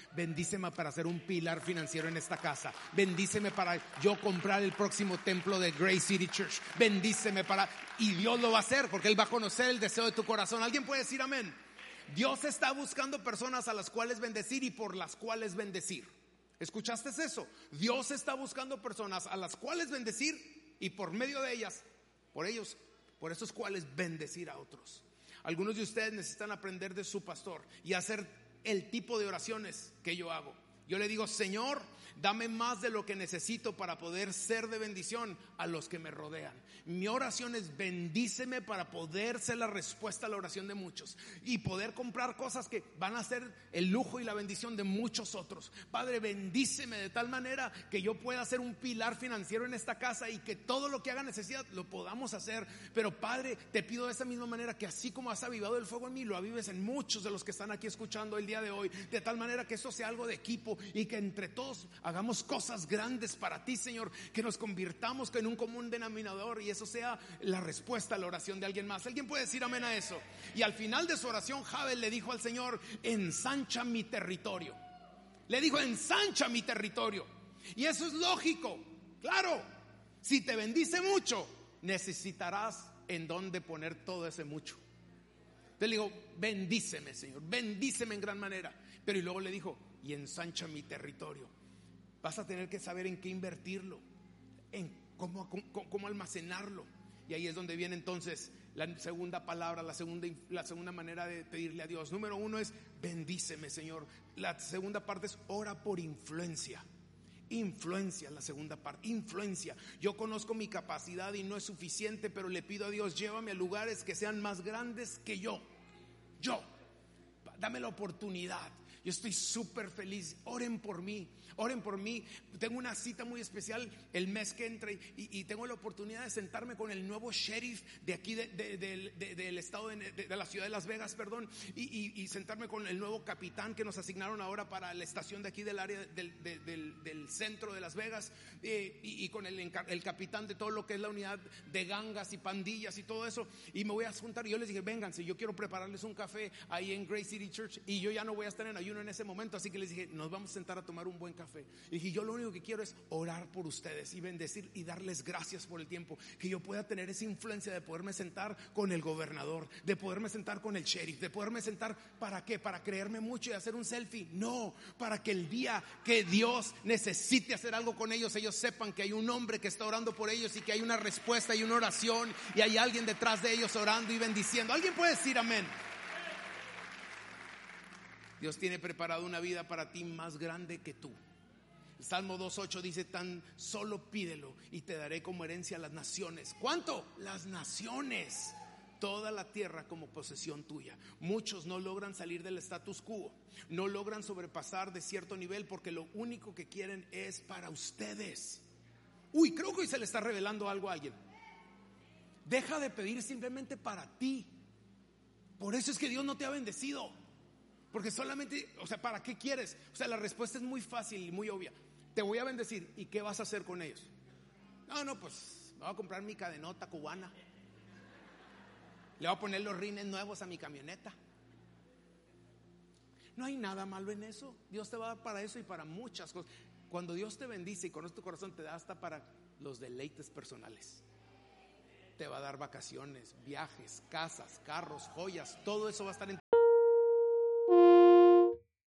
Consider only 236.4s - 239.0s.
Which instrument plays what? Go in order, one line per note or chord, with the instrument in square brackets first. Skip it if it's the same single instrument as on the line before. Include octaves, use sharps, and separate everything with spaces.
[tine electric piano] A#4
[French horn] F4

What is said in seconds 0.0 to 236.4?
Bendíceme para ser un pilar financiero en esta casa. Bendíceme para yo comprar el próximo templo de Grace City Church. Bendíceme para... Y Dios lo va a hacer porque Él va a conocer el deseo de tu corazón. ¿Alguien puede decir amén? Dios está buscando personas a las cuales bendecir y por las cuales bendecir. ¿Escuchaste eso? Dios está buscando personas a las cuales bendecir y por medio de ellas, por ellos, por esos cuales bendecir a otros. Algunos de ustedes necesitan aprender de su pastor y hacer el tipo de oraciones que yo hago. Yo le digo, Señor, dame más de lo que necesito para poder ser de bendición a los que me rodean. Mi oración es bendíceme para poder ser la respuesta a la oración de muchos y poder comprar cosas que van a ser el lujo y la bendición de muchos otros. Padre, bendíceme de tal manera que yo pueda ser un pilar financiero en esta casa y que todo lo que haga necesidad lo podamos hacer. Pero Padre, te pido de esa misma manera que así como has avivado el fuego en mí, lo avives en muchos de los que están aquí escuchando el día de hoy, de tal manera que eso sea algo de equipo y que entre todos hagamos cosas grandes para ti, Señor, que nos convirtamos en un común denominador y eso sea la respuesta a la oración de alguien más. ¿Alguien puede decir amén a eso? Y al final de su oración, Jabel le dijo al Señor, ensancha mi territorio. Le dijo, ensancha mi territorio. Y eso es lógico, claro. Si te bendice mucho, necesitarás en dónde poner todo ese mucho. Te digo, bendíceme, Señor, bendíceme en gran manera. Pero y luego le dijo, y ensancha mi territorio. Vas a tener que saber en qué invertirlo, en cómo, cómo, almacenarlo. Y ahí es donde viene entonces la segunda palabra, la segunda, la segunda manera de pedirle a Dios. Número uno es bendíceme, Señor. La segunda parte es ora por influencia. Influencia, la segunda parte, influencia. Yo conozco mi capacidad y no es suficiente, pero le pido a Dios, llévame a lugares que sean más grandes que yo. Yo, dame la oportunidad. Yo estoy súper feliz. Oren por mí, oren por mí. Tengo una cita muy especial el mes que entra y, tengo la oportunidad de sentarme con el nuevo sheriff de aquí del estado de, la ciudad de Las Vegas, perdón, y, sentarme con el nuevo capitán que nos asignaron ahora para la estación de aquí del área del, centro de Las Vegas eh, y, con el, capitán de todo lo que es la unidad de gangas y pandillas y todo eso. Y me voy a juntar y yo les dije, vénganse, yo quiero prepararles un café ahí en Grace City Church y yo ya no voy a estar en ayuno en ese momento, así que les dije, nos vamos a sentar a tomar un buen café. Y dije, yo lo único que quiero es orar por ustedes y bendecir y darles gracias por el tiempo, que yo pueda tener esa influencia de poderme sentar con el gobernador, de poderme sentar con el sheriff, de poderme sentar, ¿para qué? Para creerme mucho y hacer un selfie. No, para que el día que Dios necesite hacer algo con ellos, ellos sepan que hay un hombre que está orando por ellos y que hay una respuesta y una oración y hay alguien detrás de ellos orando y bendiciendo. ¿Alguien puede decir amén? Dios tiene preparado una vida para ti más grande que tú. El Salmo 2.8 dice, tan solo pídelo y te daré como herencia las naciones. ¿Cuánto? Las naciones. Toda la tierra como posesión tuya. Muchos no logran salir del status quo, no logran sobrepasar de cierto nivel porque lo único que quieren es para ustedes. Uy, creo que hoy se le está revelando algo a alguien. Deja de pedir simplemente para ti. Por eso es que Dios no te ha bendecido. Porque solamente, o sea, ¿para qué quieres? O sea, la respuesta es muy fácil y muy obvia. Te voy a bendecir. ¿Y qué vas a hacer con ellos? No, no, pues me voy a comprar mi cadenota cubana. Le voy a poner los rines nuevos a mi camioneta. No hay nada malo en eso. Dios te va a dar para eso y para muchas cosas. Cuando Dios te bendice y con tu corazón te da hasta para los deleites personales. Te va a dar vacaciones, viajes, casas, carros, joyas, todo eso va a estar en